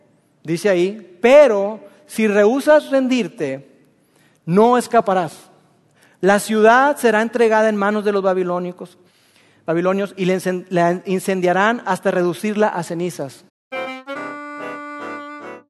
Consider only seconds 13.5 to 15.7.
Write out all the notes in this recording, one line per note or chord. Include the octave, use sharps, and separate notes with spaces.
A2 F#3 B3 C4
C4
C#4
C3 E3 G#3 B3 D4
C3 E3 G#3 B3
A2 F#3 B3
A2 F#3 B3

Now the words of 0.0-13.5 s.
dice ahí, pero si rehusas rendirte, no escaparás. La ciudad será entregada en manos de los babilónicos, babilonios y la incendiarán hasta reducirla a cenizas.